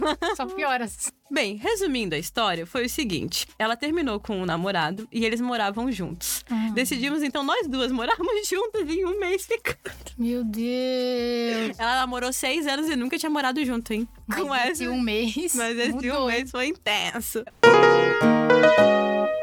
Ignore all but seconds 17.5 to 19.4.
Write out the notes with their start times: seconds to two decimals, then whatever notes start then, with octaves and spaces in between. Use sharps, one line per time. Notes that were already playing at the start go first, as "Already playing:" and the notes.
17.63 C#3 F3 B3 F#4 A#4 B4
17.74 G#4
17.83 A#4
18.21 D#3 A#3 D#4
18.50 B4
18.63 D#5
18.78 G#3 C#4 F#4 D#5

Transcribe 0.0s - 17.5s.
Só pioras. Bem, resumindo a história, foi o seguinte: ela terminou com um namorado e eles moravam juntos. Ah. Decidimos então nós duas morarmos juntas em um mês ficando. Meu Deus. Ela namorou seis anos e nunca tinha morado junto, hein? Com Mas esse essa. um mês. Mas esse mudou, um mês foi intenso.